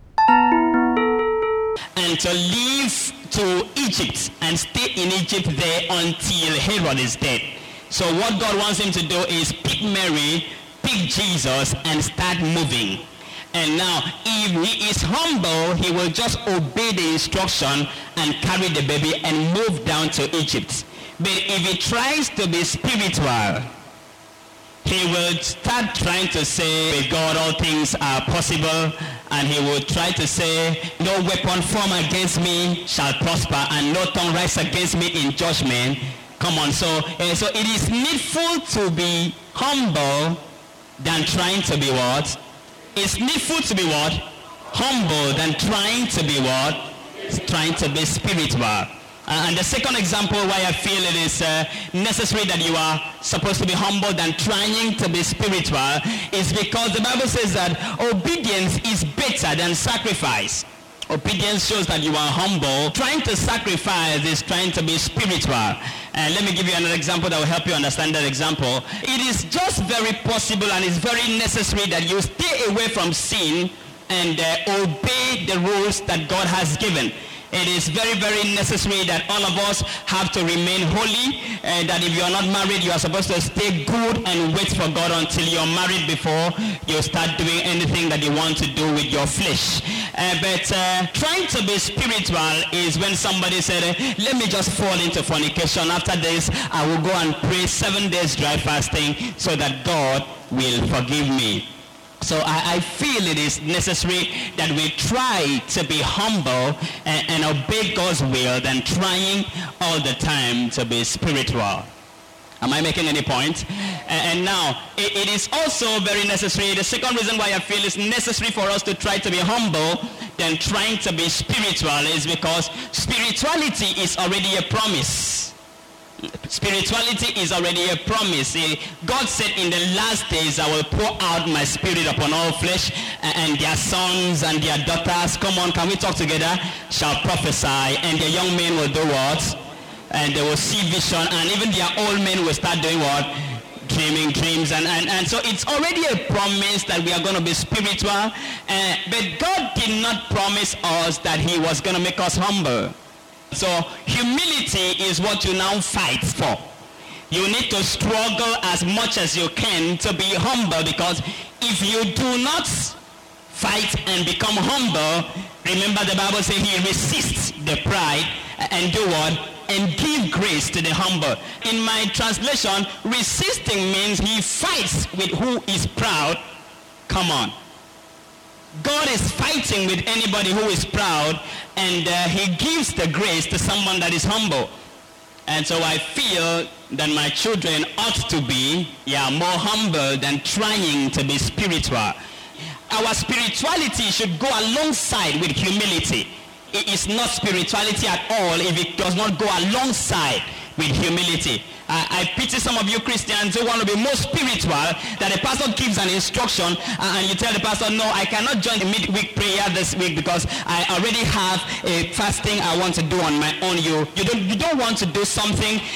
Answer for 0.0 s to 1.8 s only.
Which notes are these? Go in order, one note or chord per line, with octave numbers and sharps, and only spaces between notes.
A5
B3 A#5
E4
B3
A4
A4
A4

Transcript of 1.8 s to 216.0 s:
and to leave to Egypt and stay in Egypt there until Herod is dead. So what God wants him to do is pick Mary, pick Jesus and start moving. And now, if he is humble, he will just obey the instruction and carry the baby and move down to Egypt. But if he tries to be spiritual, he will start trying to say, with God all things are possible and he will try to say, no weapon formed against me shall prosper and no tongue rise against me in judgment. Come on, so, uh, so it is needful to be humble than trying to be what? It's needful to be what? Humble than trying to be what? Trying to be spiritual. Uh, and the second example why I feel it is uh, necessary that you are supposed to be humble than trying to be spiritual is because the Bible says that obedience is better than sacrifice. Obedience shows that you are humble. Trying to sacrifice is trying to be spiritual. And let me give you another example that will help you understand that example. It is just very possible and it's very necessary that you stay away from sin and uh, obey the rules that God has given it is very, very necessary that all of us have to remain holy. And that if you are not married, you are supposed to stay good and wait for God until you're married before you start doing anything that you want to do with your flesh. Uh, but uh, trying to be spiritual is when somebody said, let me just fall into fornication. After this, I will go and pray seven days dry fasting so that God will forgive me. So I, I, feel it is necessary that we try to be humble and, and obey God's will than trying all the time to be spiritual. Am I making any point? And, and now, it, it is also very necessary. The second reason why I feel it's necessary for us to try to be humble than trying to be spiritual is because spirituality is already a promise. Spirituality is already a promise. God said in the last days I will pour out my spirit upon all flesh and their sons and their daughters, come on, can we talk together? Shall prophesy and their young men will do what? And they will see vision and even their old men will start doing what? Dreaming dreams and, and, and so it's already a promise that we are going to be spiritual. Uh, but God did not promise us that he was going to make us humble. So humility is what you now fight for. You need to struggle as much as you can to be humble because if you do not fight and become humble, remember the Bible says he resists the pride and do what? And give grace to the humble. In my translation, resisting means he fights with who is proud. Come on. God is fighting with anybody who is proud and uh, he gives the grace to someone that is humble. And so I feel that my children ought to be yeah, more humble than trying to be spiritual. Our spirituality should go alongside with humility. It is not spirituality at all if it does not go alongside with humility. I, I, pity some of you Christians who want to be more spiritual that the pastor gives an instruction and you tell the pastor, no, I cannot join the midweek prayer this week because I already have a fasting I want to do on my own. You, you, don't, you don't want to do something